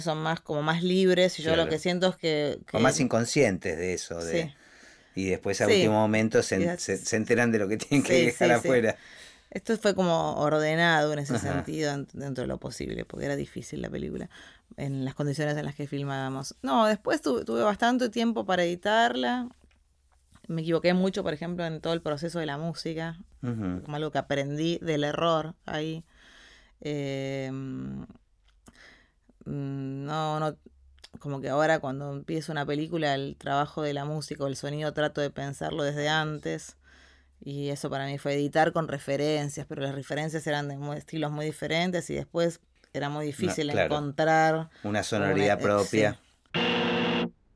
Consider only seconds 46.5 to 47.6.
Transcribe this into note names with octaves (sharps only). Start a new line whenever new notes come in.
F3 A#3 B3